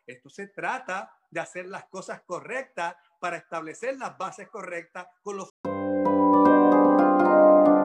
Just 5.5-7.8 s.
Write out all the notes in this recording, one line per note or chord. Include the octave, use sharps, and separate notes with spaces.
G2 C5
G2 B4
D5
B2 C5
G#4
C4
F4
F4
D3 D#4
D3 D4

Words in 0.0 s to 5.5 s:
esto se trata de hacer las cosas correctas para establecer las bases correctas, con los